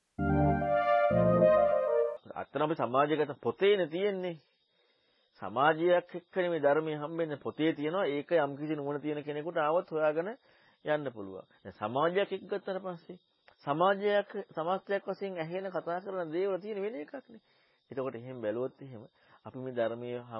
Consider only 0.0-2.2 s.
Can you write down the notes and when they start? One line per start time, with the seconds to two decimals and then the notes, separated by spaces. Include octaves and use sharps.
0.18 D#2 D3 G3 D4 F5
0.29 G5
0.40 F5
0.50 G5
0.61 D5 F5
1.10 C2 A#2 F3 A3 C5 D#5
1.25 C5 D#5
1.41 C5 D#5
1.56 D5 F5
1.71 C5 D#5
1.86 A#4 D5